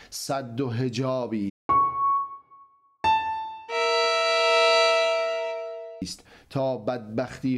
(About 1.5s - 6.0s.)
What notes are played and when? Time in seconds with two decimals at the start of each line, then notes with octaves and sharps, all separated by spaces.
1.69 C#6
3.04 A5
3.71 A#4 E5